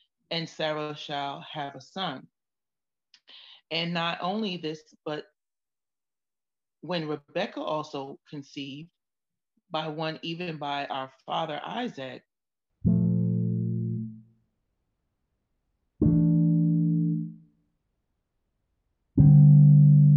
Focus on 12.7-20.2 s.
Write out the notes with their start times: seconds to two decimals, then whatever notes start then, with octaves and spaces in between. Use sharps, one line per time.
12.84 A#2 F3 A3
16.02 E3 A3 D4
19.17 D3 G3 C4